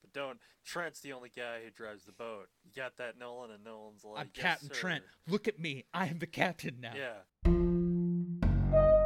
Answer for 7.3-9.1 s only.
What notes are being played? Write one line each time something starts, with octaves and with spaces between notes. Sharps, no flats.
F3
F#1
D#5